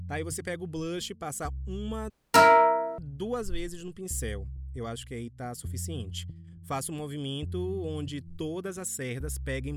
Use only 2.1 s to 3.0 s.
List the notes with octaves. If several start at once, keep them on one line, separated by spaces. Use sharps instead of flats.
E4 A#4